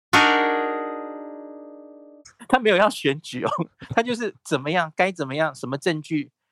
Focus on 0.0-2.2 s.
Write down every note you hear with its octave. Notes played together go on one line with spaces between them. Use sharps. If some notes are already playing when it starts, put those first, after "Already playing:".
D4 D#4 F#4 G#4 A#4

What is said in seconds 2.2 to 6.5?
他没有要选举哦，他就是怎么样该怎么样，什么证据